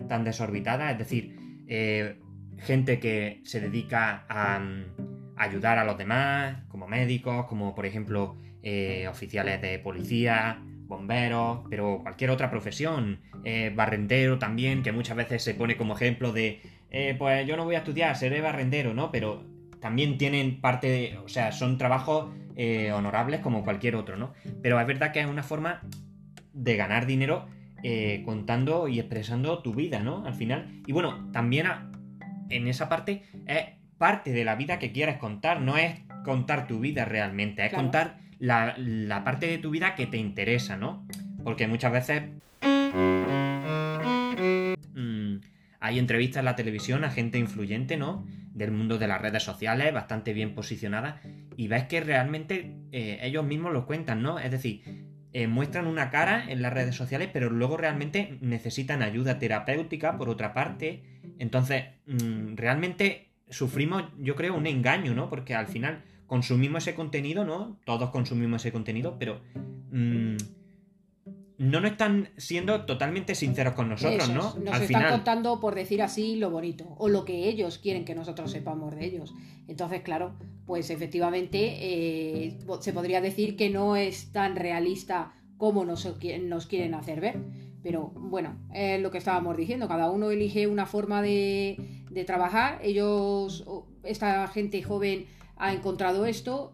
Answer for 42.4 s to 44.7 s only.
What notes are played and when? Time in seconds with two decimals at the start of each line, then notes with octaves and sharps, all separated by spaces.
42.62 C#4
42.95 F#2
43.28 C#3
43.66 D#3
44.04 B3
44.38 F#3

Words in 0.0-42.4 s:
tan desorbitadas, es decir, eh, gente que se dedica a ayudar a los demás, como médicos, como por ejemplo eh, oficiales de policía, bomberos, pero cualquier otra profesión, eh, barrendero también, que muchas veces se pone como ejemplo de, eh, pues yo no voy a estudiar, seré barrendero, ¿no? Pero también tienen parte de, o sea, son trabajos honorables como cualquier otro, ¿no? Pero es verdad que es una forma de ganar dinero contando y expresando tu vida, ¿no? Al final. Y bueno, también en esa parte es parte de la vida que quieres contar, no es contar tu vida realmente, es contar la, parte de tu vida que te interesa, ¿no? Porque muchas veces